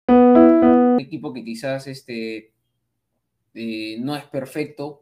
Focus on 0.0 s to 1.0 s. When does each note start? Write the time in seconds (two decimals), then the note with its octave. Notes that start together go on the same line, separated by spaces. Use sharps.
0.09 B3
0.35 E4
0.62 B3